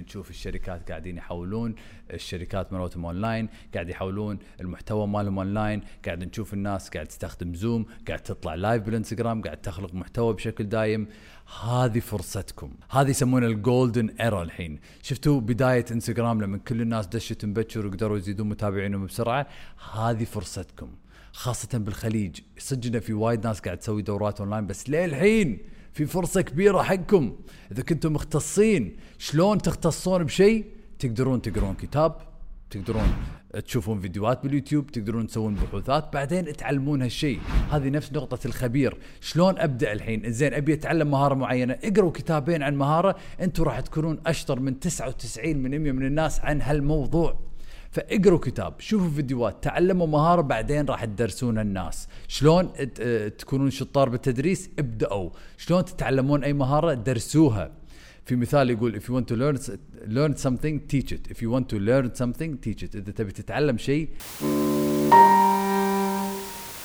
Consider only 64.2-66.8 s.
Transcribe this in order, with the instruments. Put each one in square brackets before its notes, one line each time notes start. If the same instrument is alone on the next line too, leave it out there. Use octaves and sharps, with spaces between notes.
[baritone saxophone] D2
[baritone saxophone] G3 [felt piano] A#5